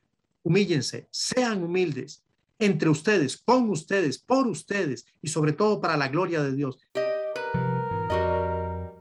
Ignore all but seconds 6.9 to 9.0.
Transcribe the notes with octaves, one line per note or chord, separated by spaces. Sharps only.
G4 D#5
A#4 B4
C3 F3 G3
G#2 B2 E3
F2 G3 F#4 D#5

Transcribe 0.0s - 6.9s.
humíllense, sean humildes entre ustedes, con ustedes, por ustedes y sobre todo para la gloria de Dios.